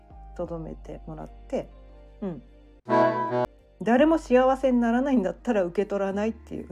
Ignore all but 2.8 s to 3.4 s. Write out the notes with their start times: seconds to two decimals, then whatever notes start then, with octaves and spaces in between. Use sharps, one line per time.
2.88 B2 A3 E4
3.30 B2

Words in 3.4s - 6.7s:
誰も幸せにならないんだったら受け取らないっていう。